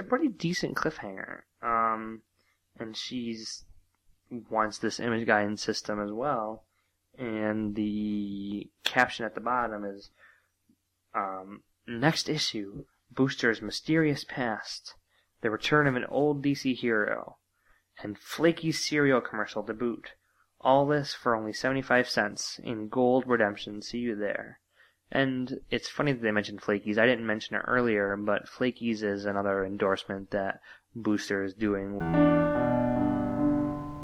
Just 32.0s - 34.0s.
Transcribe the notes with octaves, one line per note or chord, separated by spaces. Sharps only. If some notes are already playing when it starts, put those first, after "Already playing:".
Already playing: E2
D4
B2
G2
D3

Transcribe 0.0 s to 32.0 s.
a pretty decent cliffhanger. Um, and she's wants this image guidance system as well, and the caption at the bottom is um, next issue Booster's mysterious past, the return of an old DC hero and flaky cereal commercial to boot. All this for only 75 cents in gold redemption. See you there. And it's funny that they mentioned Flakies. I didn't mention it earlier, but Flakies is another endorsement that Booster is doing